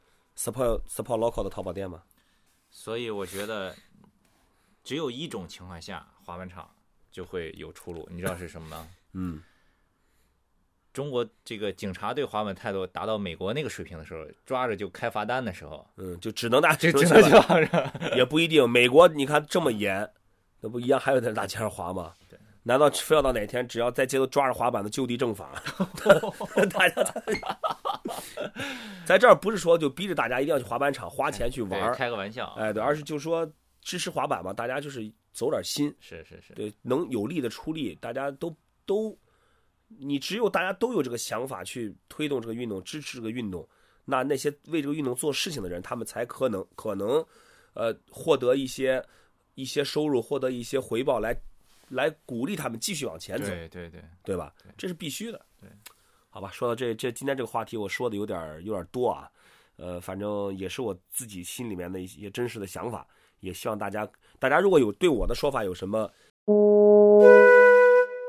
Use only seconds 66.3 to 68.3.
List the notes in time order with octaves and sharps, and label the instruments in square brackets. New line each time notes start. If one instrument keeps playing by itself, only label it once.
[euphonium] G#3
[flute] B4